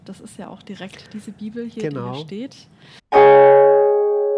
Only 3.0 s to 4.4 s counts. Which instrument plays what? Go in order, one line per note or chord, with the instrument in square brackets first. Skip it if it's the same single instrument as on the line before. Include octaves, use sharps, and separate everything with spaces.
[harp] G#4 C#5 D#5 G5 G#5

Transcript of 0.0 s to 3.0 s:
Das ist ja auch direkt diese Bibel hier, genau. die hier steht.